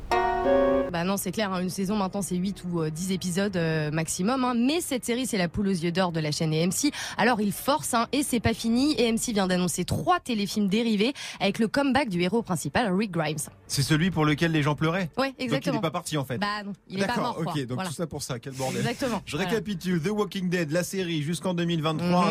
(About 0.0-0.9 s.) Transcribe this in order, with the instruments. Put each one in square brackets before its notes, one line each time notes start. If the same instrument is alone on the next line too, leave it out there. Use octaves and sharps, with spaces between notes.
[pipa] A#3 [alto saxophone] F#4
[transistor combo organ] C4 G4 [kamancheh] C#5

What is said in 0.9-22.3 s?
Bah non, c'est clair, hein, une saison maintenant c'est 8 ou euh, 10 épisodes euh, maximum, hein. mais cette série c'est la poule aux yeux d'or de la chaîne AMC. Alors il force hein, et c'est pas fini, AMC vient d'annoncer trois téléfilms dérivés avec le comeback du héros principal Rick Grimes. C'est celui pour lequel les gens pleuraient. Ouais, Donc il exactement. n'est pas parti en fait. Bah non, il est pas D'accord, mort quoi. ok, donc Voilà. tout ça pour ça, quel bordel. Exactement. Je Voilà. récapitule, The Walking Dead, la série jusqu'en 2023, Mhm.